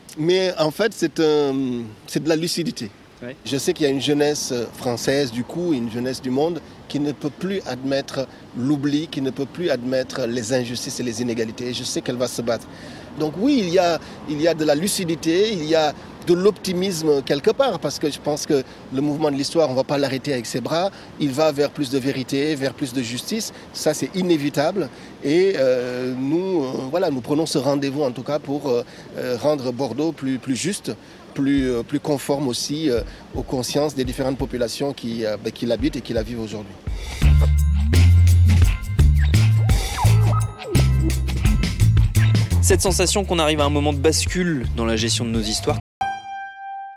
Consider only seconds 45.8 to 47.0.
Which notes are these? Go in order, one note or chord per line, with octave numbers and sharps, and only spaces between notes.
G5